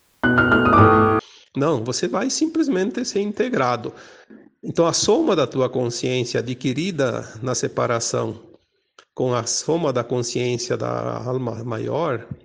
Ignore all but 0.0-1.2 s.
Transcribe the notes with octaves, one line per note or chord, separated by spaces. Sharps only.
B2 F#6
F6
A3 F6
D#6
D6
A2 D#6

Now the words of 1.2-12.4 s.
Não, você vai simplesmente ser integrado. Então, a soma da tua consciência adquirida na separação com a soma da consciência da alma maior,